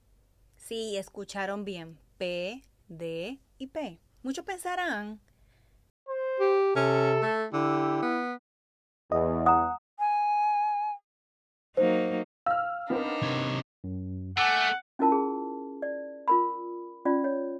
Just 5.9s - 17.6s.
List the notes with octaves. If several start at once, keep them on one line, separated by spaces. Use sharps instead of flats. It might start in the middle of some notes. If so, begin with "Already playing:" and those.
C5
G4
C3 C#4 A4
A3
D3 E4 G4
B3
E2 D#5
F#5 A#5 D#6
G#5
F#3 A#3 D#4 C5
F5 E6 F6
B3 C4 D4 D#4 A#4
C3 C#5
F#2
A3 F#5 G#5 D6 E6
C#4 E4 F4 A#4 A5
G#4
D5
F4 A#4 B5
C#4 F4 D5
C#5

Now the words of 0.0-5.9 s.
Sí, escucharon bien. P, D y P. Muchos pensarán